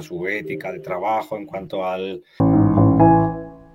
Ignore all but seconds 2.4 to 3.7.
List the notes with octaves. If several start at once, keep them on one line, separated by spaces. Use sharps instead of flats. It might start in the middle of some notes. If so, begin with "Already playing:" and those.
Already playing: A1
G#2
A1
E3 G#5